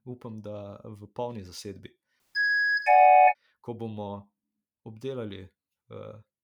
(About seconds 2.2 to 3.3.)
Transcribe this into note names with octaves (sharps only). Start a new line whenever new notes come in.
G#6
D5 F#5 G#5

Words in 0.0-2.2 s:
Upam, da v polni zasedbi,